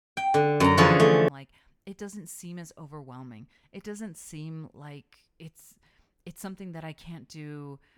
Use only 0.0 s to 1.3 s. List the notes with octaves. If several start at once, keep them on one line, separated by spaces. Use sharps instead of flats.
G5
D3
F#2 A#5
D3 E3 F3 C#4 G#4 A4
A3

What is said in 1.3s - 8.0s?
Like it doesn't seem as overwhelming. It doesn't seem like it's it's something that I can't do